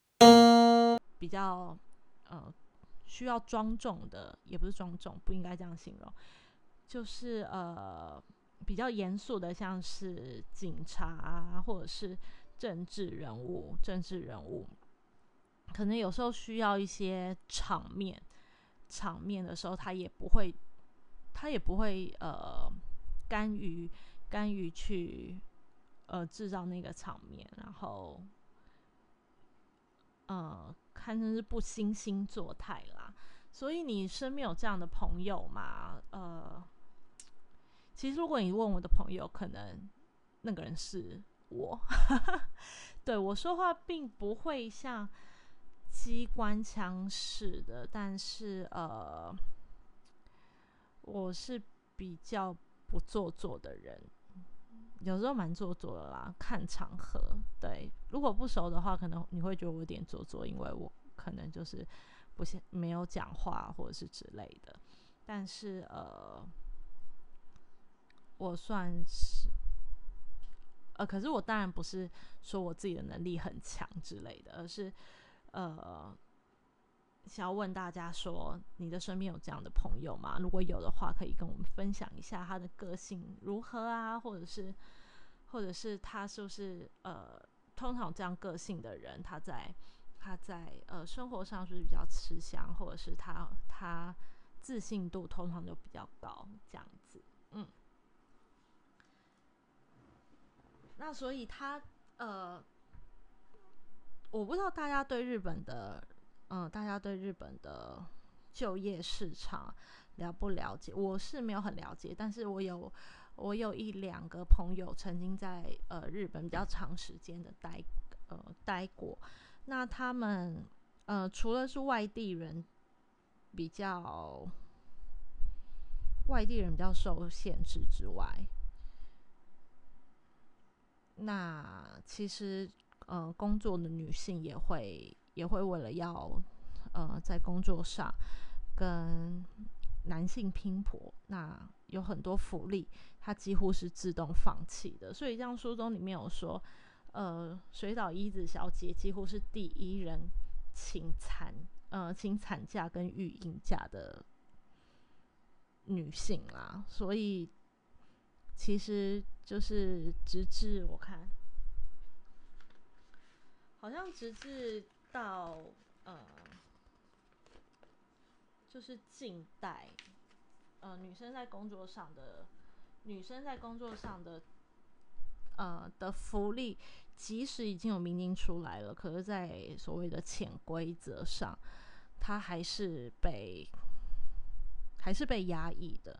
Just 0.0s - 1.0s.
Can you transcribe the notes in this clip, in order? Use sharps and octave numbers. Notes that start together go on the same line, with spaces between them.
A#3